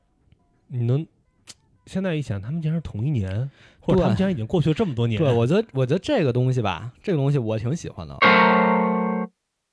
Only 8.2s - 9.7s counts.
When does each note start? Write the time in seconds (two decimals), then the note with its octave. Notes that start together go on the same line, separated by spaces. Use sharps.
8.22 F#3 A3 F4 A#4 C5 C#5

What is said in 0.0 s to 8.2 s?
你能现在一想，他们竟然是同一年，或者他们对竟然已经过去了这么多年。对，我觉得我觉得这个东西吧，这个东西我挺喜欢的。